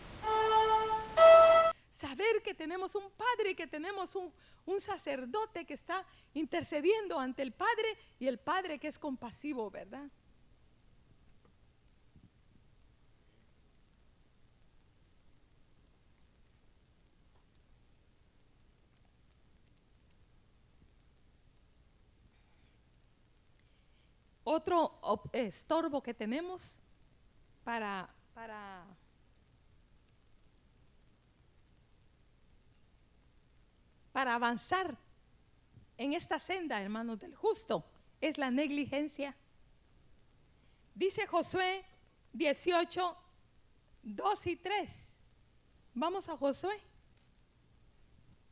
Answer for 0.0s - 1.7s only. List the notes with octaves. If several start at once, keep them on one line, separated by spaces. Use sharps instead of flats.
A4
E5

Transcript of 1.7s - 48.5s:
Saber que tenemos un Padre, que tenemos un, un sacerdote que está intercediendo ante el Padre y el Padre que es compasivo, ¿verdad? Otro estorbo que tenemos para, para para avanzar en esta senda, hermanos del justo, es la negligencia. Dice Josué 18, 2 y 3. Vamos a Josué.